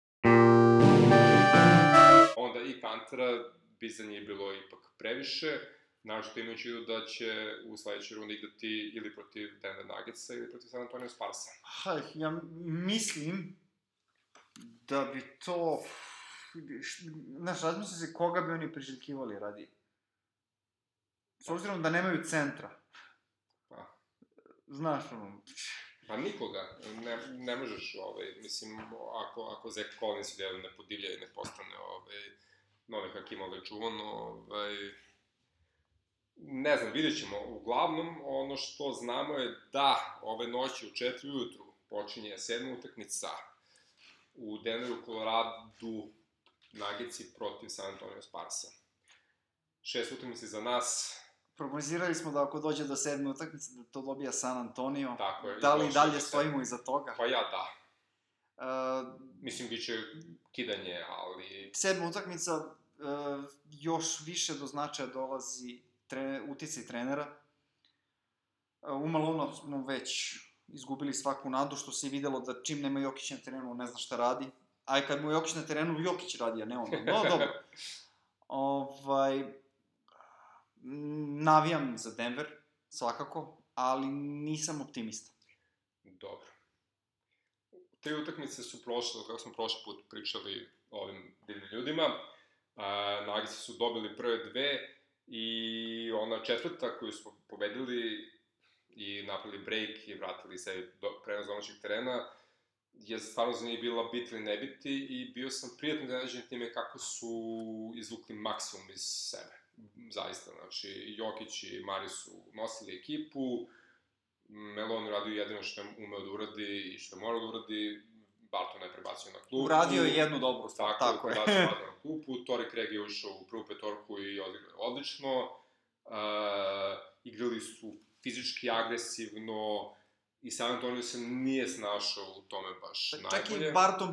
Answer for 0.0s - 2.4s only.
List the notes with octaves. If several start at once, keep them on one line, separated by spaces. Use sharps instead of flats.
A#2 G4
B2 D3 G3
D5 G5
A#2 D3 E3 F3
E4 C#5 D#5 E5